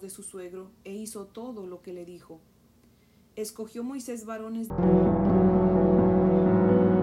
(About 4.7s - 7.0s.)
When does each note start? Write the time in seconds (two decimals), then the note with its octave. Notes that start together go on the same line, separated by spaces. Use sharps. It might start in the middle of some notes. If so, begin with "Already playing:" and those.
Already playing: F1
4.78 F3
4.82 E3 F#3
5.06 G2
5.25 G3
5.29 G2 F#3
5.52 A3
5.75 E3
5.98 G2
6.22 E3
6.46 G#2
6.68 B3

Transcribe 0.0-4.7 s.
de su suegro, e hizo todo lo que le dijo. Escogió Moisés varones